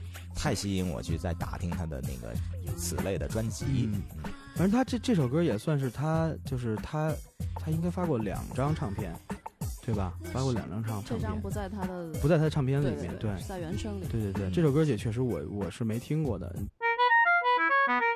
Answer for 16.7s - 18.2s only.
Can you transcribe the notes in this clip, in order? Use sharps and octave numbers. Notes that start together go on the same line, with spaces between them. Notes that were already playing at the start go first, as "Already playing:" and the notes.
A#4
B4
A#5
F5
B4
E4
C#5
B3
A#4